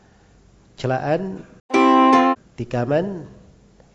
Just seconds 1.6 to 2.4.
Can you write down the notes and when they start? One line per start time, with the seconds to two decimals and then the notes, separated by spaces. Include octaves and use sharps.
1.74 C4 E4 G4
2.12 F4 A4